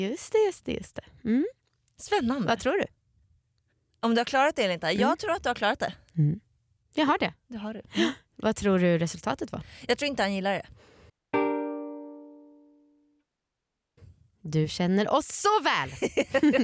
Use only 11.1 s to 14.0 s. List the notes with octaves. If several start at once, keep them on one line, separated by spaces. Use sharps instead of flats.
D4 G4 A#4